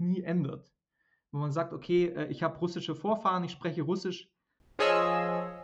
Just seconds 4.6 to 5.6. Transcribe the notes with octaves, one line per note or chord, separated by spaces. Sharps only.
F3 F4 G#4 C#5 D#5 E6